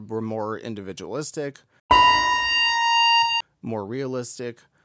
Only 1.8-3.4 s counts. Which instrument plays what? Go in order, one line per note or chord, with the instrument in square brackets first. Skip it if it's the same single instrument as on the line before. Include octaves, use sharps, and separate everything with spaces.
[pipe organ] A#5 [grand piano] B5